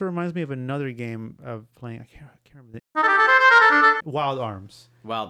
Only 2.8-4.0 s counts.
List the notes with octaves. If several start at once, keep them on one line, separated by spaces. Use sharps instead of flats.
D#4
A4
G4
A4
C5
C5
A#4
A4
D4
A4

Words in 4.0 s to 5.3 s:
the Wild Arms. Wild